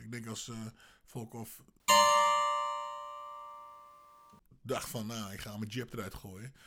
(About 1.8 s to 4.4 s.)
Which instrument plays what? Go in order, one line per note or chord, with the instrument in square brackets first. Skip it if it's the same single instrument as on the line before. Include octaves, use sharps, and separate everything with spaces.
[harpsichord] D5 A#5 C6 D6